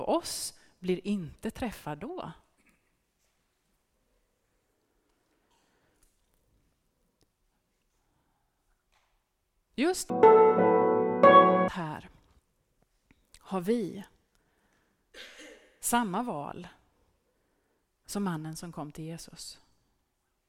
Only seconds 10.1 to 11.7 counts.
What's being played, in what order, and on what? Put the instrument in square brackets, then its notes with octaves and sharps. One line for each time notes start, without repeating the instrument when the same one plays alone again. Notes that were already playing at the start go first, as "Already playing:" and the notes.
Already playing: [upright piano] A2 F#3 B3 F#4 B4
[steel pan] A4
[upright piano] A2 F#3 B3 F#4 B4
[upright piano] A2 F#3 B3 F#4 B4 [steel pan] C#5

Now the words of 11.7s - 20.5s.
här har vi samma val som mannen som kom till Jesus.